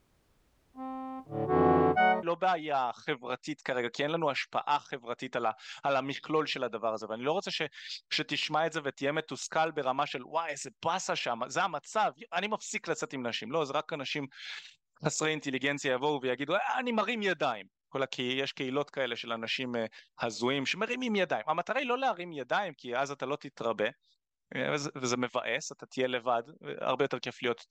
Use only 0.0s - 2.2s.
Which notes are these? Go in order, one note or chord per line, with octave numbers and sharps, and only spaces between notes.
C4
A2 D3
F2 D3 E3 F#4
F#3 A3 D#5 F#5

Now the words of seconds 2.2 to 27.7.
לא בעיה חברתית כרגע כי אין לנו השפעה חברתית על, ה- על המכלול של הדבר הזה ואני לא רוצה ש- שתשמע את זה ותהיה מתוסכל ברמה של וואי איזה באסה שם זה המצב אני מפסיק לצאת עם נשים. לא זה רק אנשים חסרי אינטליגנציה יבואו ויגידו אה, אני מרים ידיים. כל הקה... יש קהילות כאלה של אנשים אה, הזויים שמרימים ידיים. המטרה היא לא להרים ידיים כי אז אתה לא תתרבה וזה, וזה מבאס, אתה תהיה לבד, הרבה יותר כיף להיות